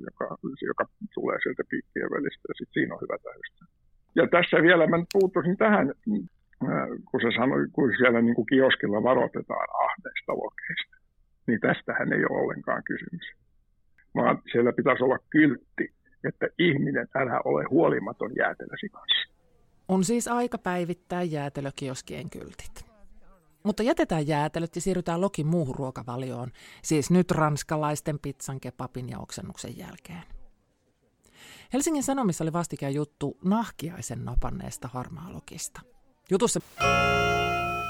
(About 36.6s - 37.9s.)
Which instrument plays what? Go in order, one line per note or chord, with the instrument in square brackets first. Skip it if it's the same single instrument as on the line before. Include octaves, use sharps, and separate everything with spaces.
[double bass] A#1 D#2 [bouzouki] F4 G#4 C#5 [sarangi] F5 [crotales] E6 D#7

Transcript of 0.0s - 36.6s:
joka, joka tulee sieltä piikkien välistä ja sitten siinä on hyvä täystää. Ja tässä vielä mä puuttuisin tähän, äh, kun se sanoi, kun siellä niin kuin kioskilla varoitetaan ahneista lokeista, niin tästähän ei ole ollenkaan kysymys. Vaan siellä pitäisi olla kyltti, että ihminen, älä ole huolimaton jäätelösi kanssa. On siis aika päivittää jäätelökioskien kyltit. Mutta jätetään jäätelöt ja siirrytään Lokin muuhun ruokavalioon, siis nyt ranskalaisten pizzan, kebabin ja oksennuksen jälkeen. Helsingin Sanomissa oli vastikään juttu nahkiaisen napanneesta harmaalokista. Jutussa